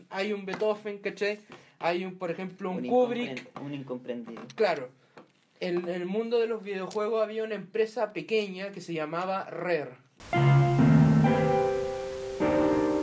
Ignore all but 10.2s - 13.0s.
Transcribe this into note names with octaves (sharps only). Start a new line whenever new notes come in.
C#3 G3 F4 F5
D#3 A3 A#3 C4
G4 B4 C5 G5
D4 D#4 G4 A#4 C5 D5